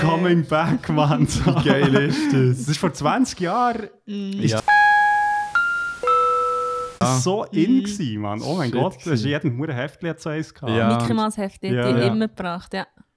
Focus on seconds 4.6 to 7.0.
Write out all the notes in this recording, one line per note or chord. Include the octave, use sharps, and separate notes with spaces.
G#5 G#6
F6
B4 E6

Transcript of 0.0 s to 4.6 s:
coming back, man. So. Wie geil ist das? Das ist vor 20 Jahren ist Ja.